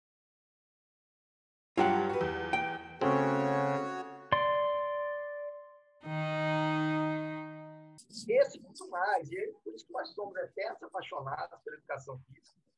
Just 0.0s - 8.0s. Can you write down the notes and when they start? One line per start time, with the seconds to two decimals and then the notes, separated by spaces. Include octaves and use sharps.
1.77 G2 F#3 F4 G4 F#5
2.09 F#4 B4
2.21 E2
2.53 G5
3.01 C#3 A3 C4 C#4 F#4 C#5
4.32 D5 C6
6.06 D#3 D#4